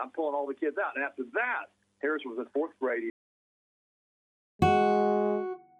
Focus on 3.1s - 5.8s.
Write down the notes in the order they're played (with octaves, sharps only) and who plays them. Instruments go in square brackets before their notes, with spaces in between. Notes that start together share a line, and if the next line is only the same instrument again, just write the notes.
[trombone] G#3 [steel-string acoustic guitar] F#4